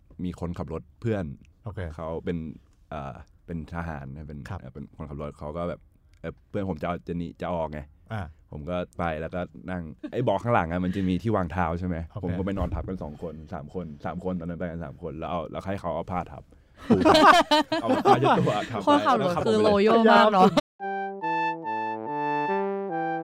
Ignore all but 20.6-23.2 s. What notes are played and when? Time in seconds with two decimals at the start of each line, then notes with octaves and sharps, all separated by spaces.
20.81 G3 G5
21.23 E3 A5
21.65 A2 A5
22.06 D3 A5
22.48 G3
22.90 E3 G5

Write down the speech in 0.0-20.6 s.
มีคนขับรถเพื่อนโอเคเขาเป็นเอ่อเป็นทหารนะเป็นครับเอ่อเป็นคนขับรถเขาก็แบบเอ่อเพื่อนผมจะเอาจะหนีจะออกไงอ่าผมก็ไปแล้วก็นั่งไอ้เบอกข้างหลังอะมันจะมีที่วางเท้าใช่ไหมโอเคผมก็ไปนอนทับกันสองคนสามคนสามคนตอนนั้นไปกันสามคนแล้วเอาแล้วให้เขาเอาผ้าทับปูเอาผ้าเช็ดตัวทับคนขับรแล้วถขับคือผมโลไปเลยโยมากเนาะ